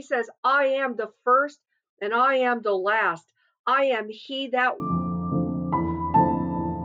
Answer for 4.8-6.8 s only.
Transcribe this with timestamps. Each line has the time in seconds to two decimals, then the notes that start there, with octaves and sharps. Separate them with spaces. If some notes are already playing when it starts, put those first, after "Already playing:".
Already playing: D3 F3 A3 C4 D6
4.89 F2
5.31 D3 F3 A3 C4
5.72 E2 B5
6.14 D3 F3 A3 C4 A5
6.55 E2